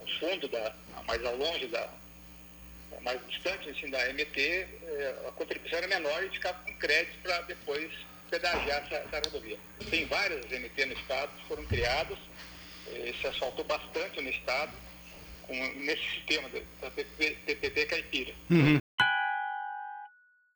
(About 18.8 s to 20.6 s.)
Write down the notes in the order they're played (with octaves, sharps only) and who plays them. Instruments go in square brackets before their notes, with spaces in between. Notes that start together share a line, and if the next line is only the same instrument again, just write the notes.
[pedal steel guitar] G5 G#5 B5 [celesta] F#6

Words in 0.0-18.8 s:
fundo, da, mais ao longe da, mais distante assim, da MT, eh, a contribuição era menor e ficava com crédito para depois pedagiar essa, essa, rodovia. Tem várias MT no estado que foram criadas, eh, se asfaltou bastante no estado, com, nesse sistema da PPP Caipira, uhum.